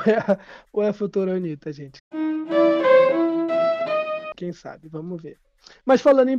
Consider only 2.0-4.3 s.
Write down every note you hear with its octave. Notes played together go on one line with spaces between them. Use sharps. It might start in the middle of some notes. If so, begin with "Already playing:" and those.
D#4
E4 D5
C5 C#5
E4
E5
D#5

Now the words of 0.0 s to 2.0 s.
é a, ou é a futura Anitta, gente.